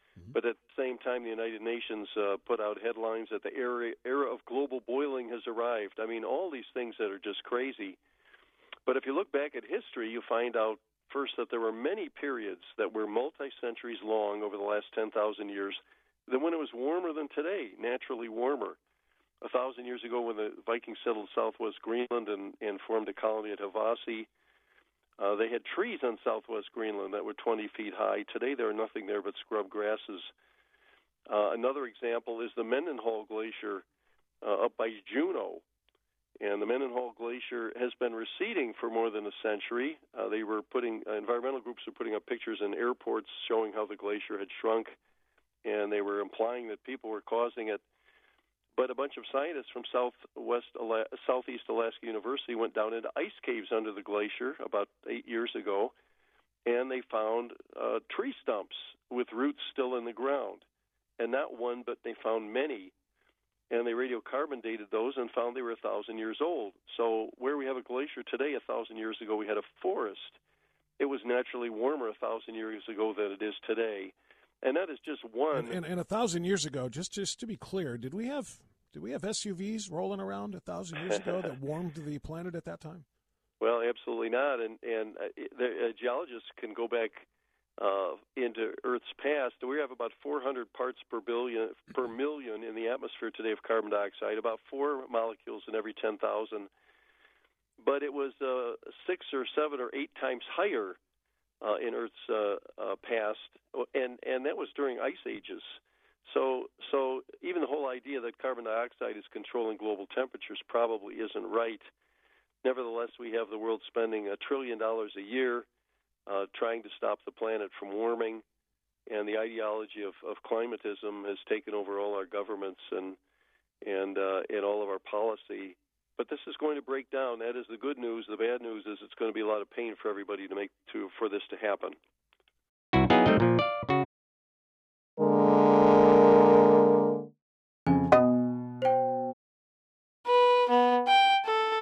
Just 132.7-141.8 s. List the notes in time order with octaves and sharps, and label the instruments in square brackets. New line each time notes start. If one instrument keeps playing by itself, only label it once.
[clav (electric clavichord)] C2 E4 F#4
F#3 B3 D#4 E4 G#4 F5
G3 A3 C4 D#4 A#4 D#5
A#2 F3
D5 F5
C#3 F#4
[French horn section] D3 G#3 A#3 A#4
[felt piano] F2 C#3 [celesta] G#5
[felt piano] B2 [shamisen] B3 D#5
[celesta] C5 G5
[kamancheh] B4
B3
G5
A4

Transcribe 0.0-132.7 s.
But at the same time, the United Nations uh, put out headlines that the era, era of global boiling has arrived. I mean, all these things that are just crazy. But if you look back at history, you find out first that there were many periods that were multi centuries long over the last 10,000 years than when it was warmer than today, naturally warmer. A thousand years ago, when the Vikings settled southwest Greenland and, and formed a colony at Havasi, uh, they had trees on southwest Greenland that were 20 feet high. Today, there are nothing there but scrub grasses. Uh, another example is the Mendenhall Glacier uh, up by Juneau. And the Mendenhall Glacier has been receding for more than a century. Uh, they were putting uh, environmental groups were putting up pictures in airports showing how the glacier had shrunk, and they were implying that people were causing it. But a bunch of scientists from Southwest Ala- Southeast Alaska University went down into ice caves under the glacier about eight years ago, and they found uh, tree stumps with roots still in the ground. And not one, but they found many. And they radiocarbon dated those and found they were a thousand years old. So where we have a glacier today, a thousand years ago, we had a forest. It was naturally warmer a thousand years ago than it is today. And that is just one. And, and, and a thousand years ago, just just to be clear, did we have did we have SUVs rolling around a thousand years ago that warmed the planet at that time? Well, absolutely not. And and uh, the uh, geologists can go back uh, into Earth's past. We have about 400 parts per billion per million in the atmosphere today of carbon dioxide, about four molecules in every 10,000. But it was uh, six or seven or eight times higher uh, in Earth's uh, uh, past, and and that was during ice ages. So, so even the whole idea that carbon dioxide is controlling global temperatures probably isn't right. Nevertheless, we have the world spending a trillion dollars a year uh, trying to stop the planet from warming, and the ideology of, of climatism has taken over all our governments and and uh, and all of our policy. But this is going to break down. That is the good news. The bad news is it's going to be a lot of pain for everybody to make to for this to happen.